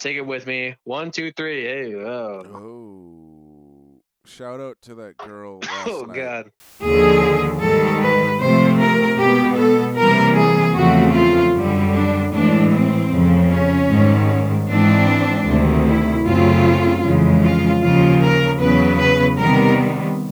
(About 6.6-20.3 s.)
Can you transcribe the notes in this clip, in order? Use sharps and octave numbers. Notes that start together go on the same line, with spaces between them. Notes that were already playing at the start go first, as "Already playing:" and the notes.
D#2 D3 F3 G#4
G#2 D#3 G3 A4
B4
C3 F3 A3 C5
A#4
B2 G#3 B3 G4
A4
C3 E3 G3 A#3 A#4
G#4
E2 C#3 F3 A3 C4 F#4
F4
F#2 D3 G3
D4
A2 E3 G#3 D4
C4
F2 C#3 F3
C#4
G#2 D#3 G3
G#2 E3 G#3 C4 D4
D2 C3 D#3
E4
F#2 C#3 F#3 A3 C4 F4
F2 C#3 E3 G#3
F4
D#2 C#3 F3 F4
A#4
E2 C#3 F#3 B3 B4
B4
C3 D#3 G3 B3 A#4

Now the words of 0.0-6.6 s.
Take it with me. One, two, three. Hey, oh, Oh, shout out to that girl last oh night, god.